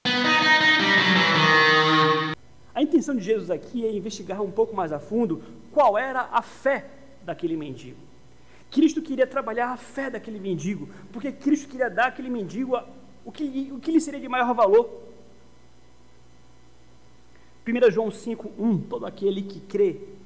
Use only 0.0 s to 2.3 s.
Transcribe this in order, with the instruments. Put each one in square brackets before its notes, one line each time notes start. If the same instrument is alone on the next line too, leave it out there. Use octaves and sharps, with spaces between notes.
[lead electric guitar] B3
D#4
D#4
D#4
G3
F#3
E3
D#3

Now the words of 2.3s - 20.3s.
A intenção de Jesus aqui é investigar um pouco mais a fundo qual era a fé daquele mendigo. Cristo queria trabalhar a fé daquele mendigo, porque Cristo queria dar àquele mendigo o que, o que lhe seria de maior valor. 1 João 5,1: Todo aquele que crê